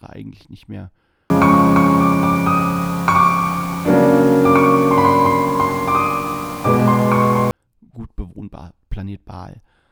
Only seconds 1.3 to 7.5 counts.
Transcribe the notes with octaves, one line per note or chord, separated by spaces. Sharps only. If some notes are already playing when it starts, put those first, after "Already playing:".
Already playing: F2 C#3 F3 G#3 C#4 D6
C#6
C#6
D6
D6
D#6
C#6
D6
C#3 F#3 A#3 D4
D6
C#6
C6
B5
C6
C6
C6
D6
D#6
B2 G#3 B3 D6
C6
C#6
C6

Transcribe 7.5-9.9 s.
gut bewohnbar, Planet Baal.